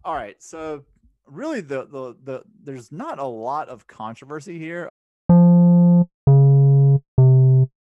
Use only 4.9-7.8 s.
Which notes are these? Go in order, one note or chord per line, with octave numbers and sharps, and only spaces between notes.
F3
C#3
C3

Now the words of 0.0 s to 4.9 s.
all right. So really the, the the there's not a lot of controversy here